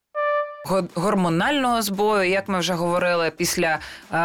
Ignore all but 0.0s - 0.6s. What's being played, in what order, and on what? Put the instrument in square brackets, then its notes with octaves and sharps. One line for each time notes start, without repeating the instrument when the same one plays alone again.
[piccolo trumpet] D5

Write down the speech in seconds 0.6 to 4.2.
гормонального збою як ми вже говорили, після е,